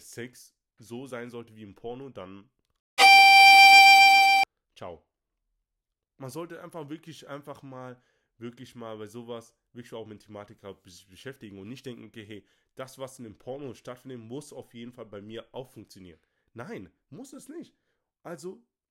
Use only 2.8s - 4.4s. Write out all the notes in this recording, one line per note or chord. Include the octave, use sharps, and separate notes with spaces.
G5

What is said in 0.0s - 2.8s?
Sex so sein sollte wie im Porno, dann